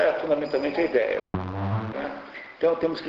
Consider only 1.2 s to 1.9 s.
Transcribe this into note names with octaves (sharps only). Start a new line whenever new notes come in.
F#2
G2
A2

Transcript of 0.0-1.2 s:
é fundamentalmente a ideia,